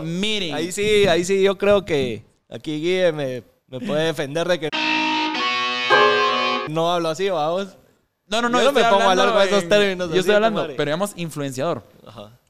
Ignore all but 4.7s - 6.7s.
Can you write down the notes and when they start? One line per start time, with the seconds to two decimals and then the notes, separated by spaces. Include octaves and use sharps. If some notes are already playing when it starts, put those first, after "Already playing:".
4.73 D#4 A5
5.35 B3 F#4
5.90 G#4 C5 D5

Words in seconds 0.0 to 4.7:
meeting. Ahí sí, ahí sí, yo creo que aquí Guille me, me puede defender de que